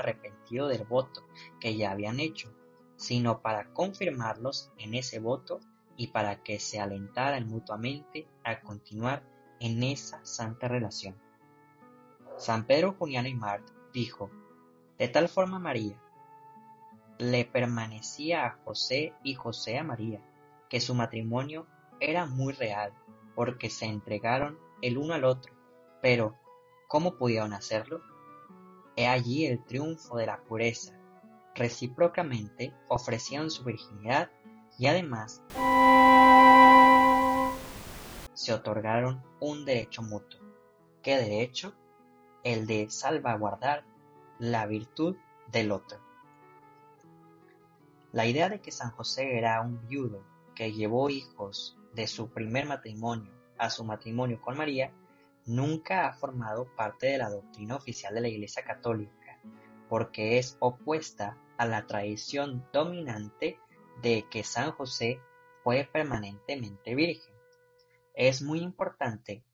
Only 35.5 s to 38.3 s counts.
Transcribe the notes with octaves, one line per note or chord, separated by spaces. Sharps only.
C4 B5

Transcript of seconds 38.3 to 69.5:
se otorgaron un derecho mutuo. ¿Qué derecho? El de salvaguardar la virtud del otro. La idea de que San José era un viudo que llevó hijos de su primer matrimonio a su matrimonio con María nunca ha formado parte de la doctrina oficial de la Iglesia Católica, porque es opuesta a la tradición dominante de que San José fue permanentemente virgen. Es muy importante